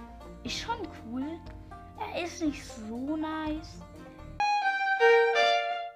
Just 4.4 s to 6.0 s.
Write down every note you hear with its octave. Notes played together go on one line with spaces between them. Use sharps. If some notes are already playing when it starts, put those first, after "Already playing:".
Already playing: G#5
G5
A#4 G5
D5 F5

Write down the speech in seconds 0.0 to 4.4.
ist schon cool. Er ist nicht so nice.